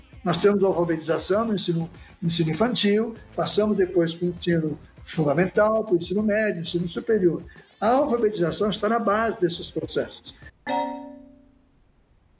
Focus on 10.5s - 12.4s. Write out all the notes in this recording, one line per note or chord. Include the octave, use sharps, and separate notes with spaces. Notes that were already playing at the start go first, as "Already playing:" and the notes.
B3 C#4 C5 D5 F#5 A#5